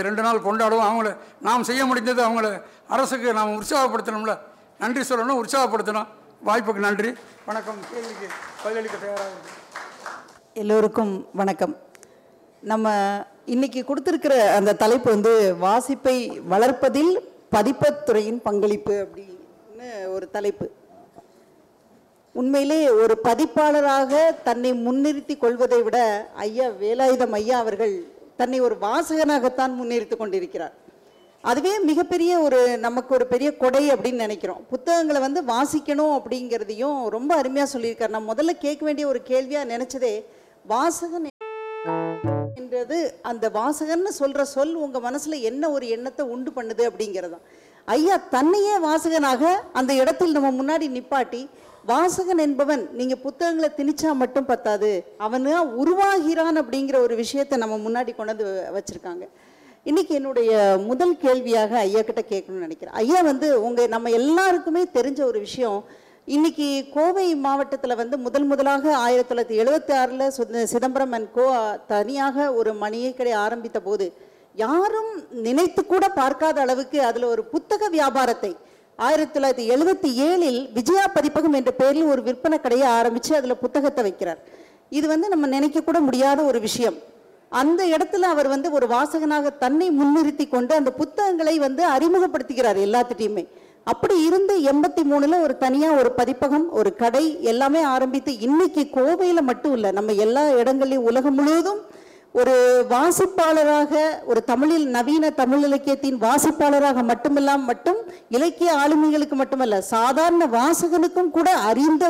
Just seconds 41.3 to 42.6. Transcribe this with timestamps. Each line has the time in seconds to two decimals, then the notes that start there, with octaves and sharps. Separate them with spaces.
41.41 A4
41.86 E3 A#5 G6
42.24 A2 D3 C#5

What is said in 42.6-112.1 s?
என்றது அந்த வாசகன்னு சொல்கிற சொல் உங்கள் மனசில் என்ன ஒரு எண்ணத்தை உண்டு பண்ணுது அப்படிங்கிறது ஐயா தன்னையே வாசகனாக அந்த இடத்தில் நம்ம முன்னாடி நிப்பாட்டி வாசகன் என்பவன் நீங்கள் புத்தகங்களை திணிச்சா மட்டும் பத்தாது அவனா உருவாகிறான் அப்படிங்கிற ஒரு விஷயத்தை நம்ம முன்னாடி கொண்டு வந்து வச்சுருக்காங்க. இன்னைக்கு என்னுடைய முதல் கேள்வியாக ஐயா கிட்ட கேட்கணும்னு நினைக்கிறேன். ஐயா வந்து உங்க நம்ம எல்லாருக்குமே தெரிஞ்ச ஒரு விஷயம் இன்னைக்கு கோவை மாவட்டத்தில் வந்து முதல் முதலாக ஆயிரத்தி தொள்ளாயிரத்தி எழுபத்தி ஆறில் சிதம்பரம் அண்ட் கோ தனியாக ஒரு மணியை கடை ஆரம்பித்த போது யாரும் நினைத்து கூட பார்க்காத அளவுக்கு அதில் ஒரு புத்தக வியாபாரத்தை ஆயிரத்தி தொள்ளாயிரத்தி எழுபத்தி ஏழில் விஜயா பதிப்பகம் என்ற பெயரில் ஒரு விற்பனை கடையை ஆரம்பித்து அதில் புத்தகத்தை வைக்கிறார். இது வந்து நம்ம நினைக்க கூட முடியாத ஒரு விஷயம். அந்த இடத்துல அவர் வந்து ஒரு வாசகனாக தன்னை முன்னிறுத்தி கொண்டு அந்த புத்தகங்களை வந்து அறிமுகப்படுத்துகிறார் எல்லாத்துட்டையுமே. அப்படி இருந்து எண்பத்தி மூணுல ஒரு தனியா ஒரு பதிப்பகம் ஒரு கடை எல்லாமே ஆரம்பித்து இன்னைக்கு கோவையில மட்டும் இல்லை நம்ம எல்லா இடங்களையும் உலகம் முழுவதும் ஒரு வாசிப்பாளராக ஒரு தமிழில் நவீன தமிழ் இலக்கியத்தின் வாசிப்பாளராக மட்டுமில்லாம மட்டும் இலக்கிய ஆளுமைகளுக்கு மட்டுமல்ல சாதாரண வாசகனுக்கும் கூட அறிந்த